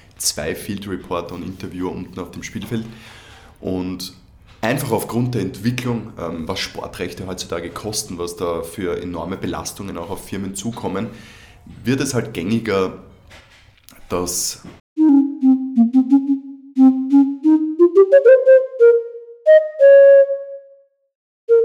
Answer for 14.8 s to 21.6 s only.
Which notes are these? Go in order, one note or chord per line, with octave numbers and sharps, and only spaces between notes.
D#4
C#4
C4
A#3
C4
C#4
C#4
C4
C#4
D#4
F4
G4
C#5
A#4
C5
C5
A#4
D#5
C#5
A#4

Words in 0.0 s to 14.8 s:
zwei Field Reporter und Interviewer unten auf dem Spielfeld. Und einfach aufgrund der Entwicklung, ähm, was Sportrechte heutzutage kosten, was da für enorme Belastungen auch auf Firmen zukommen, wird es halt gängiger, dass